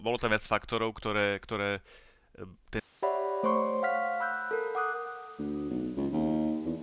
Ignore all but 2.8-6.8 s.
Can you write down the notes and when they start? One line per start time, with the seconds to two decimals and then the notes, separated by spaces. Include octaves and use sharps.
3.02 G4 C#5 D5 E5 F#5 B5
3.43 A3 C5 C#5 C6 C#6
3.83 F5 F#5 F6 B6
4.20 B5 E6 F#6 G6
4.51 A4 A#4
4.75 F#5 D6 D#6 F#6
5.39 D2
5.70 B1
5.97 C#2
6.13 D#2
6.65 E2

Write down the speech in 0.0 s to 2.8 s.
bolo tam viac faktorov, ktoré, ktoré e, ten